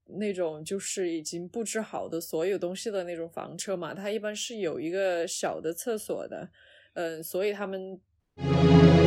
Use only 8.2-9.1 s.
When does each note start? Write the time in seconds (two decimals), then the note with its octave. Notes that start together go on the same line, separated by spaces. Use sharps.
8.36 F2 C#3 E3 G#4
8.66 G#4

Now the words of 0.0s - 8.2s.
那种就是已经布置好的所有东西的那种房车嘛，它一般是有一个小的厕所的，嗯，所以他们